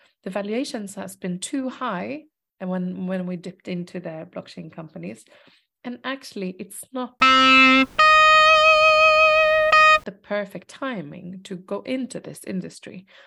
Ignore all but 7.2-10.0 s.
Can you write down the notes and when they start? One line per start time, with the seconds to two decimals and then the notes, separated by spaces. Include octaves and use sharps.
7.22 C4
7.99 D#5
9.72 D#5